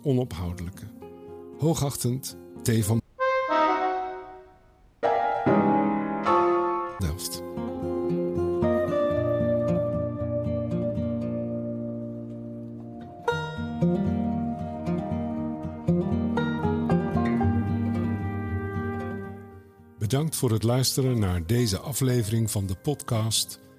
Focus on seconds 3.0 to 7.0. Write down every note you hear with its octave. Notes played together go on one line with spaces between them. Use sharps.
C5
D#4 E5
F#4
A#4 D5 E5 F5 G5 G#5
E3 G3 G#3 C#4 D#4
F4 C5 A5 C#6 D#6 E6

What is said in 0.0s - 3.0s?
onophoudelijke. Hoogachtend T. van